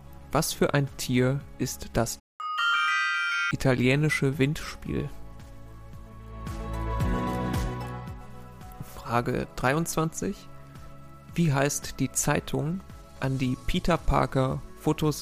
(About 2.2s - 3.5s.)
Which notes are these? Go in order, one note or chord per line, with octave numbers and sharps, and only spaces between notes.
D#6
D6 F6 A#6 F7 G7
D6 D#6 G6 D7
G6 B6 D#7
D7
G6 C#7 D#7